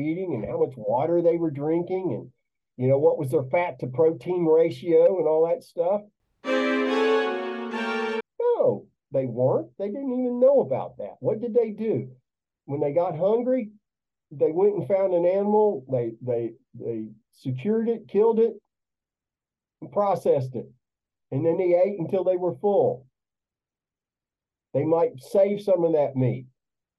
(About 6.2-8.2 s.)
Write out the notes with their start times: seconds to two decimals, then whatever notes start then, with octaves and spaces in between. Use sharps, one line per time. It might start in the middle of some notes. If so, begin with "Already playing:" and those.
6.45 C4 E4 G#4 C5 D5
6.87 A4 C#5 F#5 G#5
7.23 A#3 F#4
7.72 A3 A#3 A#4 C#5 G5 A5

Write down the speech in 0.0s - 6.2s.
eating and how much water they were drinking and, you know, what was their fat to protein ratio and all that stuff?